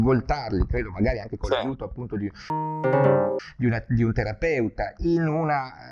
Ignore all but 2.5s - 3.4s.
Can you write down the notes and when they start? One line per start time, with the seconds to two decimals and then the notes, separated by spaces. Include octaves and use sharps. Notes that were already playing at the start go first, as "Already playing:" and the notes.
Already playing: D#3
2.84 C3
2.93 C#3
3.04 G2